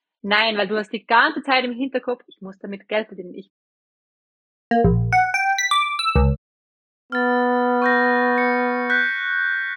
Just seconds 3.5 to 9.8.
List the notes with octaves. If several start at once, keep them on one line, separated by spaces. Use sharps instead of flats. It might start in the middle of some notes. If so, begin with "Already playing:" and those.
A#3
A#1
F#5
G5
B6
D6
E6
C#2
B3 F6 A6
C#6 G6 A#6
C#7
F#6 G6 B6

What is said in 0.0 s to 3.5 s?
Nein, weil du hast die ganze Zeit im Hinterkopf, ich muss damit Geld verdienen, ich